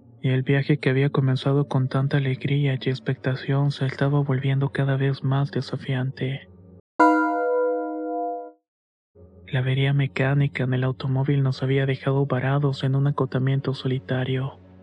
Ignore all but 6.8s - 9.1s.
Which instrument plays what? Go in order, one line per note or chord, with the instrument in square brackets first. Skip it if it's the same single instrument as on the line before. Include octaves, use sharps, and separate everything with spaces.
[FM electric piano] D#4 B4 F5